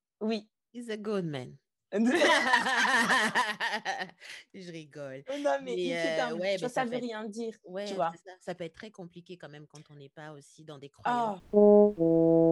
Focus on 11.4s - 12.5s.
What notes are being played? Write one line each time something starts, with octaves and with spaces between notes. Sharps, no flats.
G#3
E3